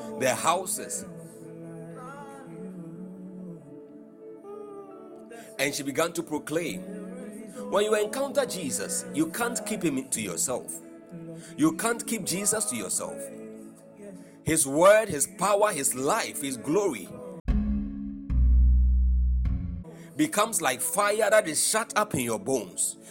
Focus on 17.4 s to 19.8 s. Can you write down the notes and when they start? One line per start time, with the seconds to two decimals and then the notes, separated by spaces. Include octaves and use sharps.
17.48 G#3 C#4
18.30 B1
19.45 F2 F#3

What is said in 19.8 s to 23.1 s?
becomes like fire that is shut up in your bones.